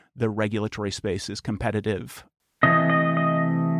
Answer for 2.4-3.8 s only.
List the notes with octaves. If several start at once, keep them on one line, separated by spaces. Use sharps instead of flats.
C3 E3 A3 D#5
D#5
D#5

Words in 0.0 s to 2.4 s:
the regulatory space is competitive